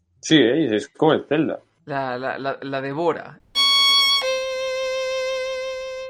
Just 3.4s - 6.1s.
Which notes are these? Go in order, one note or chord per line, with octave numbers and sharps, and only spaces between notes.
C#6
C5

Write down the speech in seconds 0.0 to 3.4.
sí, ¿eh? es como el Zelda. La, la, la, la devora.